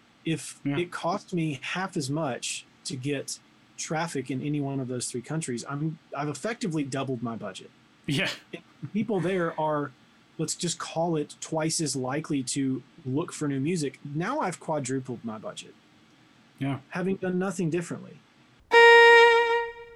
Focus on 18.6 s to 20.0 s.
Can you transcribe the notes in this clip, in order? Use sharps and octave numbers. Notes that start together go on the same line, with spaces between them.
A#4